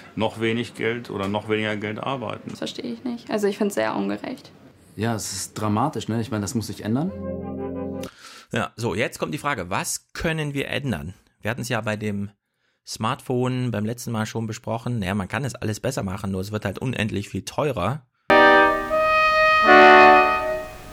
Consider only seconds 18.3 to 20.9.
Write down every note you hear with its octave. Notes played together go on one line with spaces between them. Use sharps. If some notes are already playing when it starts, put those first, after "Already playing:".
Already playing: B3 D#4 G4 D5
D#5
A3 D4 F#4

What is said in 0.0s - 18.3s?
noch wenig Geld oder noch weniger Geld arbeiten. Das verstehe ich nicht. Also ich finde es sehr ungerecht. Ja, es ist dramatisch, ne? Ich meine, das muss sich ändern. Ja, so, jetzt kommt die Frage, was können wir ändern? Wir hatten es ja bei dem Smartphone beim letzten Mal schon besprochen. Ja, man kann es alles besser machen, nur es wird halt unendlich viel teurer.